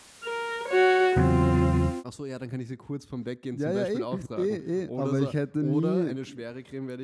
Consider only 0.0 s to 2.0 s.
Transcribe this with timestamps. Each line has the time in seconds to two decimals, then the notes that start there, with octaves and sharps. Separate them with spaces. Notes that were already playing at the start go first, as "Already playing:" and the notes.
0.24 A#4
0.69 F#4 C#5
1.16 E2 C#3 F#3 C4 F4